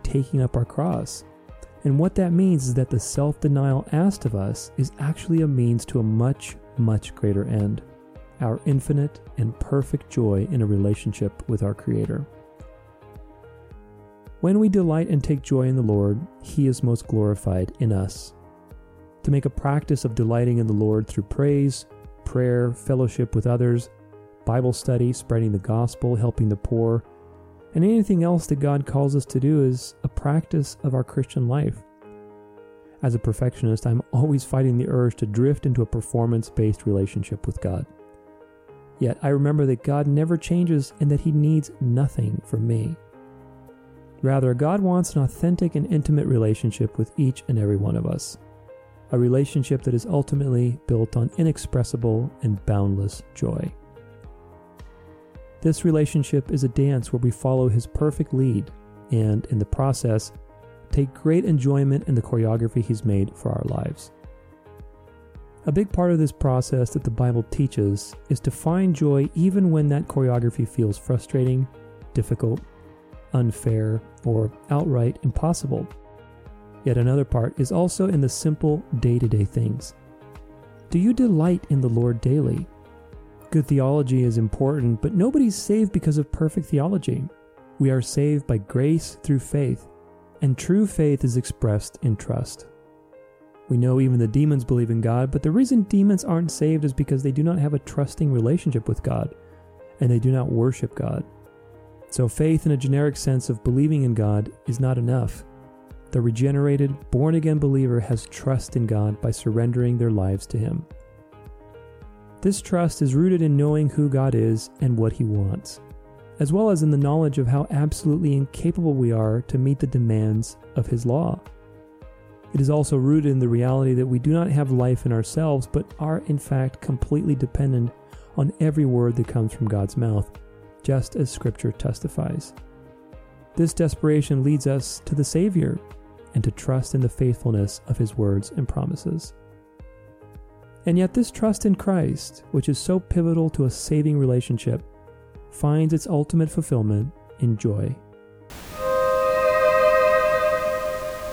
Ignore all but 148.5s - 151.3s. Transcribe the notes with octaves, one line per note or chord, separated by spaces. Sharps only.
C5 D#5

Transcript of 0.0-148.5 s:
taking up our cross. And what that means is that the self denial asked of us is actually a means to a much, much greater end our infinite and perfect joy in a relationship with our Creator. When we delight and take joy in the Lord, He is most glorified in us. To make a practice of delighting in the Lord through praise, prayer, fellowship with others, Bible study, spreading the gospel, helping the poor, and anything else that God calls us to do is a practice of our Christian life. As a perfectionist, I'm always fighting the urge to drift into a performance based relationship with God. Yet I remember that God never changes and that He needs nothing from me. Rather, God wants an authentic and intimate relationship with each and every one of us. A relationship that is ultimately built on inexpressible and boundless joy. This relationship is a dance where we follow His perfect lead and, in the process, take great enjoyment in the choreography He's made for our lives. A big part of this process that the Bible teaches is to find joy even when that choreography feels frustrating, difficult, unfair, or outright impossible. Yet another part is also in the simple day to day things. Do you delight in the Lord daily? Good theology is important, but nobody's saved because of perfect theology. We are saved by grace through faith, and true faith is expressed in trust. We know even the demons believe in God, but the reason demons aren't saved is because they do not have a trusting relationship with God, and they do not worship God. So, faith in a generic sense of believing in God is not enough. The regenerated, born again believer has trust in God by surrendering their lives to Him. This trust is rooted in knowing who God is and what He wants, as well as in the knowledge of how absolutely incapable we are to meet the demands of His law. It is also rooted in the reality that we do not have life in ourselves, but are in fact completely dependent on every word that comes from God's mouth just as Scripture testifies. This desperation leads us to the Savior and to trust in the faithfulness of His words and promises. And yet, this trust in Christ, which is so pivotal to a saving relationship, finds its ultimate fulfillment in joy.